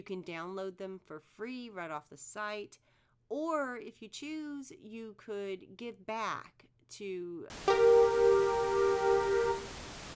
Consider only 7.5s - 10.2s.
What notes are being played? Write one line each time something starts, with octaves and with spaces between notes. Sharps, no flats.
G4 A#4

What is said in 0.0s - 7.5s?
can download them for free right off the site. Or if you choose, you could give back to